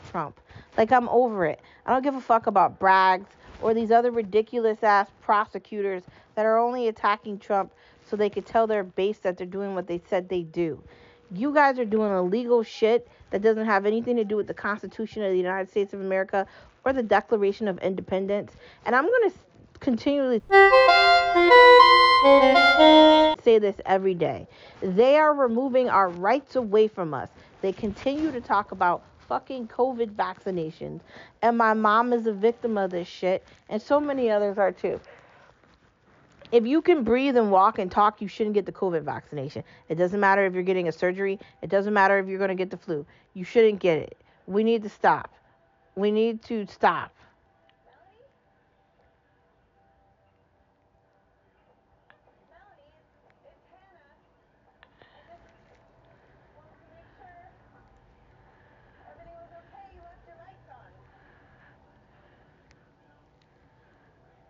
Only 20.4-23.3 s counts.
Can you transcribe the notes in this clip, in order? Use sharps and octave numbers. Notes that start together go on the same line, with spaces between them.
G4
C5
F5
F4
B4
C6
C#4
C4
F5
D#4